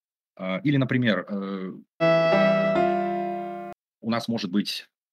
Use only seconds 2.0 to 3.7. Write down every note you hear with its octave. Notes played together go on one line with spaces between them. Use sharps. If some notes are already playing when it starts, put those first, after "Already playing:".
Already playing: E3 E5
G3
F4